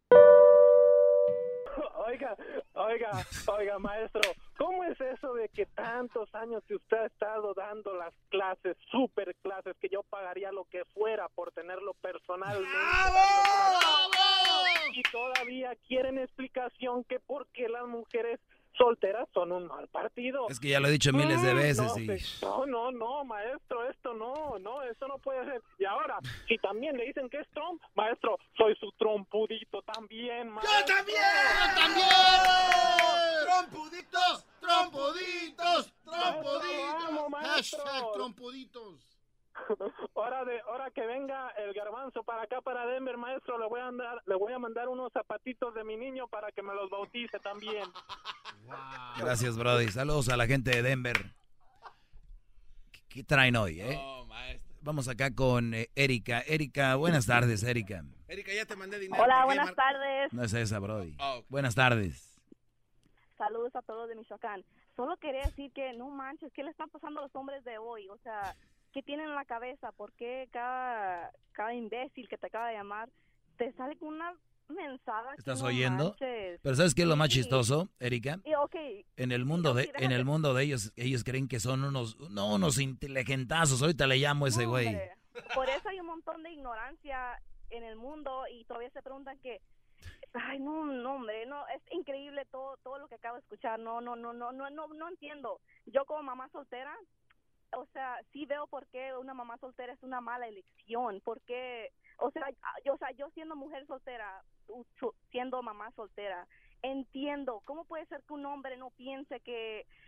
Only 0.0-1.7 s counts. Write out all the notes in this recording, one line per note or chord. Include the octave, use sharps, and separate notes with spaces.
B4 D5